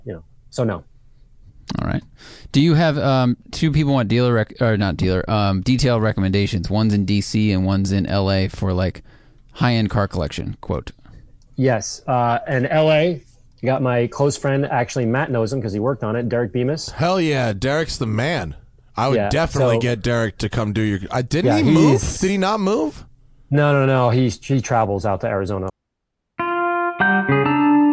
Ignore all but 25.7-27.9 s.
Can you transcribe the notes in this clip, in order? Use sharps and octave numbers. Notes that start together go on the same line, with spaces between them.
F4
G3 F#5 A#5 G6
C#3 G#4
D4 A5 A#5 E6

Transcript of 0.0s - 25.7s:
You know, so no. All right. Do you have um, two people want dealer rec- or not dealer um, detail recommendations? One's in DC and one's in LA for like high end car collection. Quote. Yes, uh, and L.A. You got my close friend. Actually, Matt knows him because he worked on it. Derek Bemis. Hell yeah, Derek's the man. I would Yeah, definitely so- get Derek to come do your. I didn't Yeah, he move? Did he not move? No, no, no. He he travels out to Arizona.